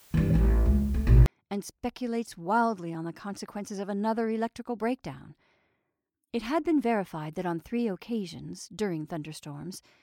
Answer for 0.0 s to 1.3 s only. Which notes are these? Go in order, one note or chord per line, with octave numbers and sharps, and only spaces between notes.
G2 E3
A1 C#4
C#2
A3
A1 B2